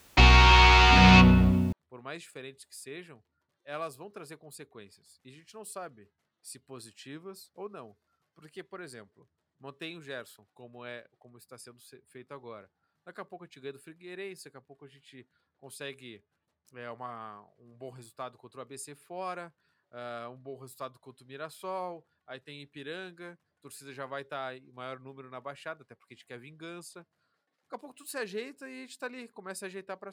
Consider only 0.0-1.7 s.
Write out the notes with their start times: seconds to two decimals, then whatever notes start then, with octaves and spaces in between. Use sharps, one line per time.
0.18 B1 F#4 A#4
0.88 F#2 B2